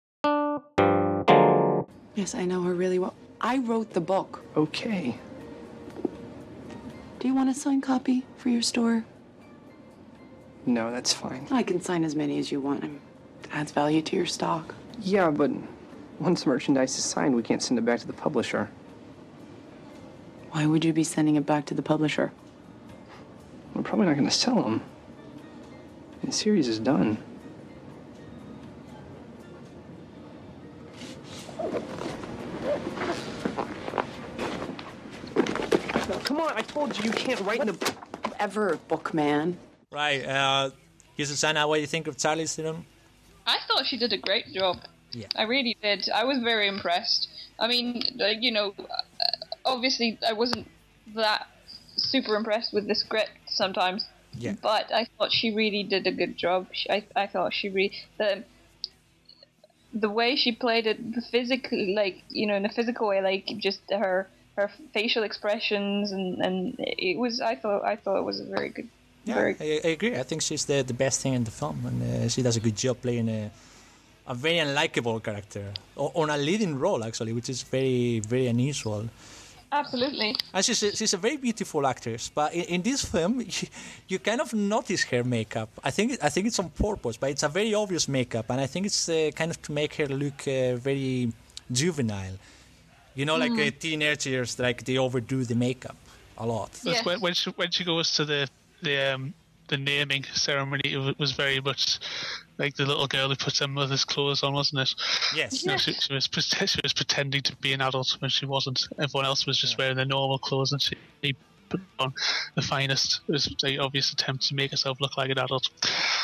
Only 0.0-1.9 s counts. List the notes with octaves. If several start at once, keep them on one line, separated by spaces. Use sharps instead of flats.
D4
G2 F3 G3
D3 F3 F#3 G#3 A#3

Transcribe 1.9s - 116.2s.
Yes, I know her really well. I wrote the book. Okay. Do you want a signed copy for your store? No, that's fine. I can sign as many as you want. It adds value to your stock. Yeah, but once merchandise is signed, we can't send it back to the publisher. Why would you be sending it back to the publisher? We're probably not going to sell them. The series is done. You you can't write in the. Ever, book, man. Right. Uh, Suzanna, what do you think of Charlize Theron? I thought she did a great job. Yeah. I really did. I was very impressed. I mean, like, you know, uh, obviously I wasn't that super impressed with the script sometimes. Yeah. But I thought she really did a good job. She, I, I thought she really the the way she played it physically, like you know, in a physical way, like just her her facial expressions and and it was. I thought I thought it was a very good. Yeah, very I, I agree. I think she's the, the best thing in the film, and uh, she does a good job playing a, a very unlikable character o- on a leading role, actually, which is very very unusual. Absolutely. And she's a, she's a very beautiful actress, but in, in this film, you, you kind of notice her makeup. I think I think it's on purpose, but it's a very obvious makeup, and I think it's uh, kind of to make her look uh, very juvenile. You know, like Mhm. uh, teenagers, like they overdo the makeup a lot. That's when, when she when she goes to the the um, the naming ceremony, it was very much like the little girl who puts her mother's clothes on, wasn't it? Yes. You know, she, she was pre- she was pretending to be an adult when she wasn't. Everyone else was just wearing their normal clothes, and she put on the finest. It was the obvious attempt to make herself look like an adult.